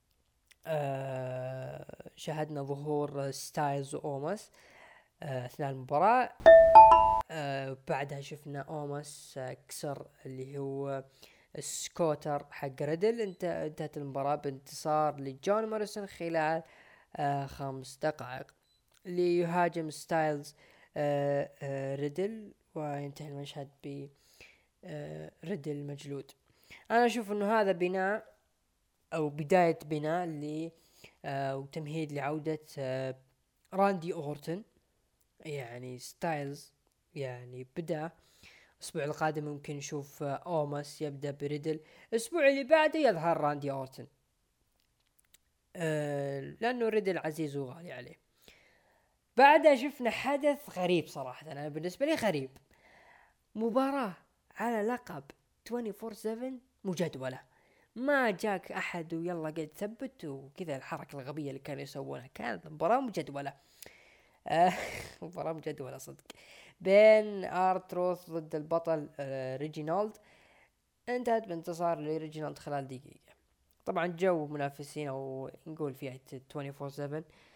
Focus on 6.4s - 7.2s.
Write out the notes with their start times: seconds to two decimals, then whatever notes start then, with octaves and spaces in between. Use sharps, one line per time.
6.46 E5
6.75 A5
6.91 B5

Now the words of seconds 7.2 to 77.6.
آه بعدها شفنا اومس آه كسر اللي هو آه سكوتر حق ريدل. انت انتهت المباراة بانتصار لجون موريسون خلال آه خمس دقائق. ليهاجم ستايلز آه آه ريدل وينتهي المشهد ب آه ريدل مجلود أنا أشوف إنه هذا بناء أو بداية بناء ل آه وتمهيد لعودة آه راندي اورتن يعني ستايلز يعني بدأ. الأسبوع القادم ممكن نشوف أوماس يبدأ بريدل. الأسبوع اللي بعده يظهر راندي اورتن أه لأنه ريدل عزيز وغالي عليه. بعدها شفنا حدث غريب صراحة. أنا بالنسبة لي غريب. مباراة على لقب 24/7 مجدولة. ما جاك أحد ويلا قد ثبت وكذا الحركة الغبية اللي كانوا يسوونها. كانت مباراة مجدولة. آه مباراة مجدولة صدق. بين أرتروث ضد البطل آه ريجينالد انتهت بانتصار لريجينالد خلال دقيقة. طبعا جو منافسين أو نقول فيها 24 7